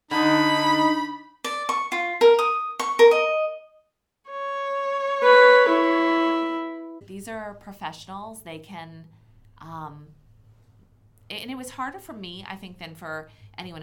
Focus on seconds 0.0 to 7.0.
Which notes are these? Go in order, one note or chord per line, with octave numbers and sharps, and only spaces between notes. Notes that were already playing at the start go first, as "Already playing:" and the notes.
D3 D#4 B5
D5
C#6
F4
A#4
D#6
C#6
A#4
D#5
C#5
B4
E4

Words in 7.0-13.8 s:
these are professionals. They can um and it was harder for me, I think, than for anyone